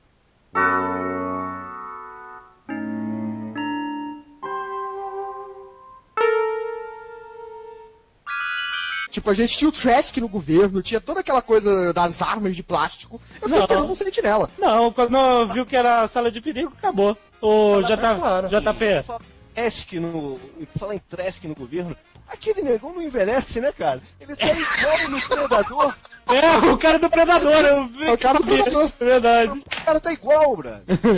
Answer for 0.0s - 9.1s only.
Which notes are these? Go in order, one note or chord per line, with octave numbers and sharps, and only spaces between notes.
F#2 B3 F#4 A4
A2 C#4 D#4
D4 A#5
G4 C5 B5 C6
A4 A#4
D6 F6 F#6 G#6 B6 D#7
D#6 F#6 B6
F#7
D6 D#6 F#6 G6 D7 G7
E6 G6 C#7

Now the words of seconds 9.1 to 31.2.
Tipo, a gente tinha o Trask no governo, tinha toda aquela coisa das armas de plástico. Eu fiquei Não. esperando um sentinela. Não, quando viu que era sala de perigo, acabou. Ô, já tá, claro. JP. Fala Trask no. Fala em Trask no governo. Aquele negão não envelhece, né, cara? Ele tá igual no Predador. É, o cara do Predador, eu vi. É o cara do Predador. É verdade. O cara tá igual, brother.